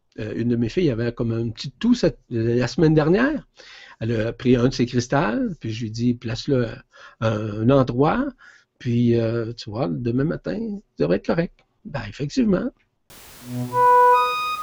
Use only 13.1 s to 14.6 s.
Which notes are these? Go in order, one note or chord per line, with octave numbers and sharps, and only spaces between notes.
B2
B4
D#6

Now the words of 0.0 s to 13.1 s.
Euh, une de mes filles avait comme un petit tout la semaine dernière. Elle a pris un de ses cristals, puis je lui ai dit, place-le à un endroit, puis, euh, tu vois, demain matin, ça devrait être correct. Ben, effectivement.